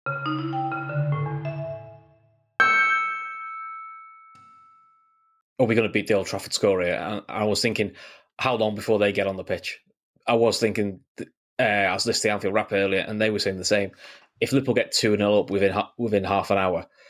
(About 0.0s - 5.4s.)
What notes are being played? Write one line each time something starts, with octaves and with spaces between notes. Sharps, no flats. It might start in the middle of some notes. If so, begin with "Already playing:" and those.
C#3
D#4
E4
G5
C#3
D3
A2
E2
E5
E6 G6 C#7